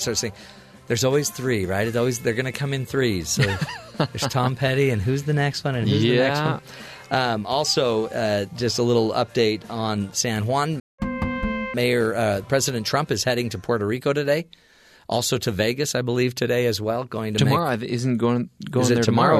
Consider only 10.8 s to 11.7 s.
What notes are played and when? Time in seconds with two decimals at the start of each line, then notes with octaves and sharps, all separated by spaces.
11.01 B3 C5
11.22 B3
11.43 A3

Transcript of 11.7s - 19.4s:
Mayor uh, President Trump is heading to Puerto Rico today. Also to Vegas, I believe, today as well. Going to Tomorrow make, isn't going going Is it there tomorrow